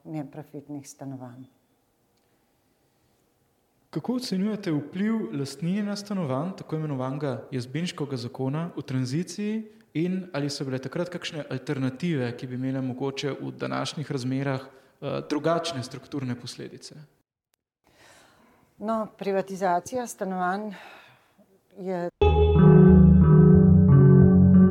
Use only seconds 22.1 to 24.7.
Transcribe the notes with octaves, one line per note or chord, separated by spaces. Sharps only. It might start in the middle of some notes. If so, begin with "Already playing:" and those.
D#2 G#4
D#3 F#3
D#2
D#3 F#3
F#2
C#3 F#3
F#2
F#3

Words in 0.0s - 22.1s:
neprofitnih stanovanj. Kako ocenjujete vpliv lastninjenja stanovanj, tako imenovanega jazbinskega zakona, v tranziciji in ali so bile takrat kakšne alternative, ki bi imele mogoče v današnjih razmerah drugačne strukturne posledice? No, privatizacija stanovanj je